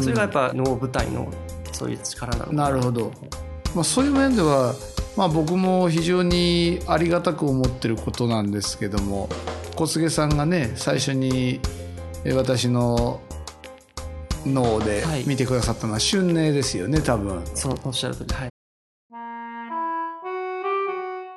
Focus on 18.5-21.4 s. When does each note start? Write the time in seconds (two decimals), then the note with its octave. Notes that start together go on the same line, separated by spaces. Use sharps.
19.13 A#3
19.70 E4
20.24 F#4
20.63 G4
20.88 F#4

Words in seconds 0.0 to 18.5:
それがやっぱ能舞台のそういう力なのかな。るほど、まあ、そういう面では、まあ、僕も非常にありがたく思ってることなんですけども小菅さんがね最初にえ私の脳ではい。見てくださったのは春寧ですよね多分。そうおっしゃる通りはい。